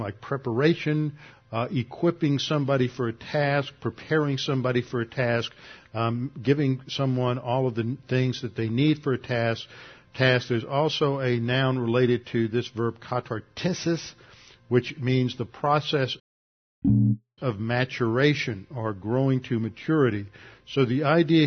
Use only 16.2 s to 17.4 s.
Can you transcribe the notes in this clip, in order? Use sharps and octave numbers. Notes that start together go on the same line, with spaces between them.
A#2 G#3 C#4